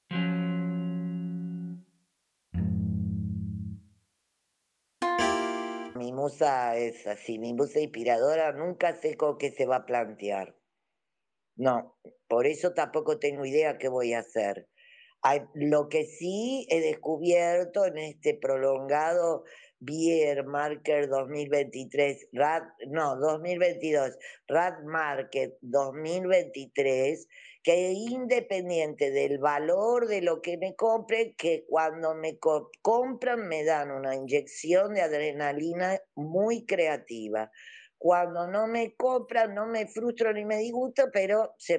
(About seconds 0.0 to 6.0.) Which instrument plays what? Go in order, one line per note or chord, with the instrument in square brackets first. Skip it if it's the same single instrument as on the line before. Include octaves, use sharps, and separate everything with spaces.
[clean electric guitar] F3 F#3 C#4
[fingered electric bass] F2 G#2
[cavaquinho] F4
[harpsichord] A#3 E4 G4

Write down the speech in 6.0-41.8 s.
mi musa es así, mi musa inspiradora, nunca sé con qué se va a plantear. No, por eso tampoco tengo idea qué voy a hacer. lo que sí he descubierto en este prolongado Beer Market 2023, RAD, no, 2022, RAD Market 2023, que independiente del valor de lo que me compre, que cuando me compran me dan una inyección de adrenalina muy creativa cuando no me compran, no me frustro ni me disgusto, pero se